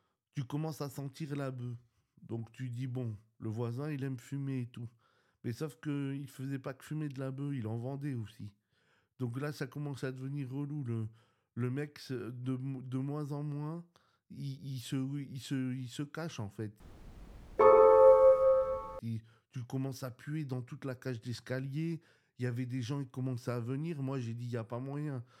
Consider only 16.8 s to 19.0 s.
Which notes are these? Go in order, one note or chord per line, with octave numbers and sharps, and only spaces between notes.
A4 C5 C#6 D#6